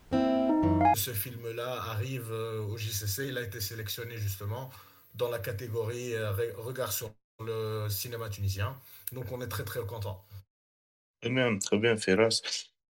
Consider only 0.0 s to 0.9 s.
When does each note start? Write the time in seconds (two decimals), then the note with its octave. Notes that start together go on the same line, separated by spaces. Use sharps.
0.11 A#3 C4 E4
0.49 D#4
0.63 F#2 E3
0.81 F5 G#5